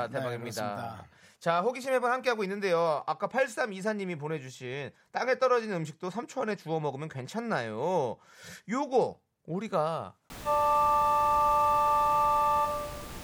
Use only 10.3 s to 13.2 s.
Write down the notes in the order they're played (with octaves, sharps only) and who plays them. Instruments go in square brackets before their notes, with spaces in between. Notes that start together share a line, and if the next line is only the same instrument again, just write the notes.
[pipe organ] D5 A5 D6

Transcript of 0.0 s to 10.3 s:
자, 네, 대박입니다. 그렇습니다. 자, 호기심 해번 함께하고 있는데요. 아까 8324님이 보내주신 땅에 떨어진 음식도 3초 안에 주워 먹으면 괜찮나요? 요거 우리가